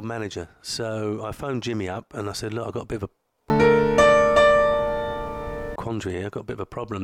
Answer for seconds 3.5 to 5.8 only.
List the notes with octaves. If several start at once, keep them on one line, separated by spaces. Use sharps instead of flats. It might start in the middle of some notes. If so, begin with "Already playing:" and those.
Already playing: D3 A3 A4
A#4
D5
D5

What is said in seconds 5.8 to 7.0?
quandary here. I've got a bit of a problem.